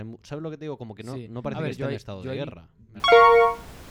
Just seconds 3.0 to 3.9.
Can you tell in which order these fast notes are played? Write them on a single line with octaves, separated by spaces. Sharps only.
C#6 F5 A#4